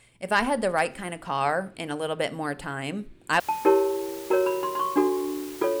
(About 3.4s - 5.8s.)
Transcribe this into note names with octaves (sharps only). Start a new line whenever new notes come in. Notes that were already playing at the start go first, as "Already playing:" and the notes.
A5
E4 G4 A#4 C#5 A5
F#4 A#4 C#5 A#5
B5
C6
C6
C#6
D4 F#4 A4
F4 A4 C#5